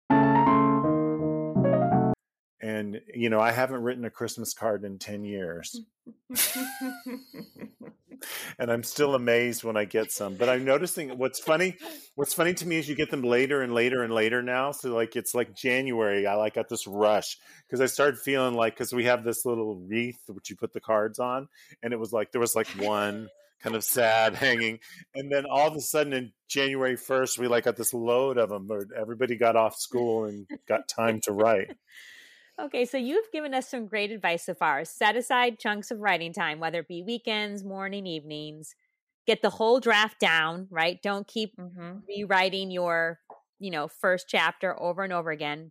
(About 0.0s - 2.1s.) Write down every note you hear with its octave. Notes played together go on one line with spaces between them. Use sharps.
C#3 A3 C#4 A5
A5
A#5
C#3 A3 C#4 C6
D#3 A#3 D#4
D#3 A#3 D#4
C3 F#3 A3 D#4
C#5
D#5
F5
C3 F#3 A3 D#4 F#5